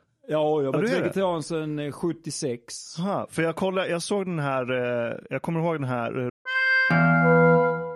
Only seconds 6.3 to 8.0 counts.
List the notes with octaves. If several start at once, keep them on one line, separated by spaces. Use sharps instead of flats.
C5
E2 F5
B4